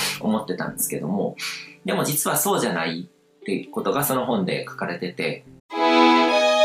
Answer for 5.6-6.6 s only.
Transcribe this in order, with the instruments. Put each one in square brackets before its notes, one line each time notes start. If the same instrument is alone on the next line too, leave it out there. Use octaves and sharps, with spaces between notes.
[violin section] B3 E4 G#4
D#5 G#5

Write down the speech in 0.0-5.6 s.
思ってたんですけども、でも実はそうじゃないっていうことがその本で書かれてて、